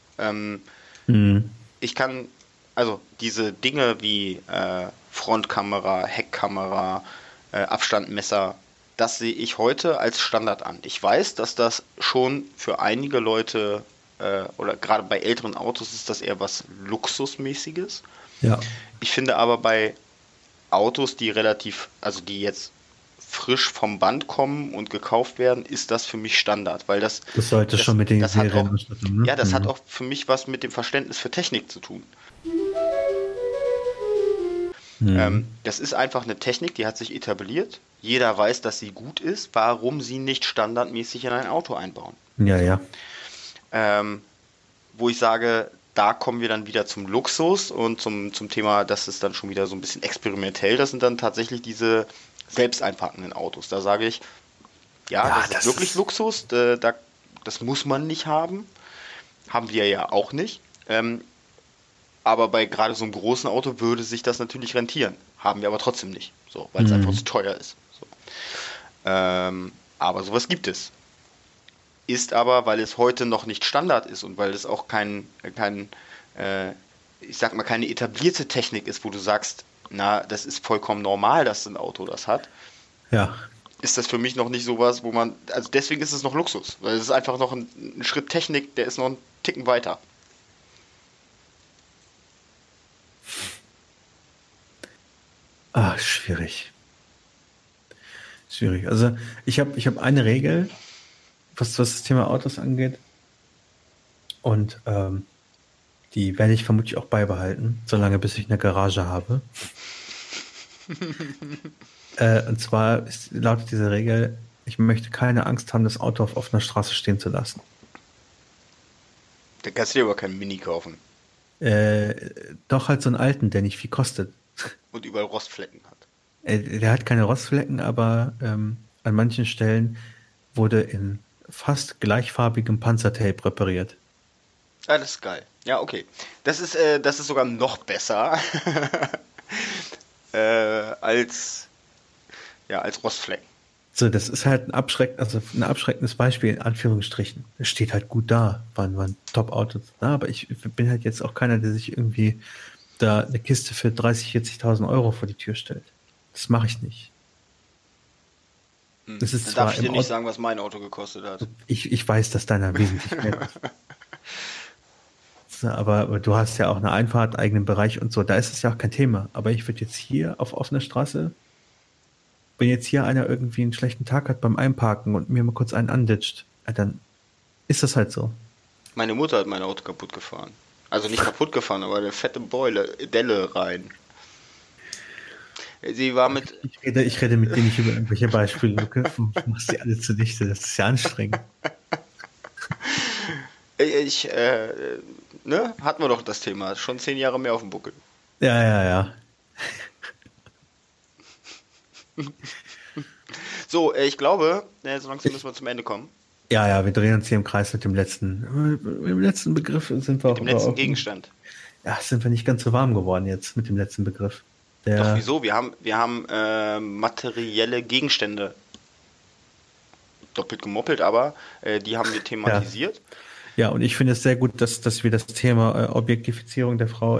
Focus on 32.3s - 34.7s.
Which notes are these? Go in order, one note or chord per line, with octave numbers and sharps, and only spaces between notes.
E4
G4
E5
C#5
G4
B4
C#5
B4
B4
G#4
G4
F4